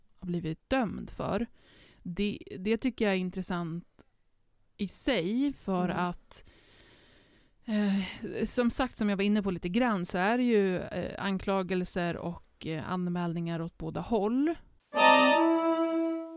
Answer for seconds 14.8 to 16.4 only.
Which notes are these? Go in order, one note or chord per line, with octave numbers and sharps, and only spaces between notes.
C4 D5 D#5 A5 A#5
E4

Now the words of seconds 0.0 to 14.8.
har blivit dömd för. Det, det tycker jag är intressant i sig för mm. att eh, som sagt, som jag var inne på lite grann, så är det ju eh, anklagelser och eh, anmälningar åt båda håll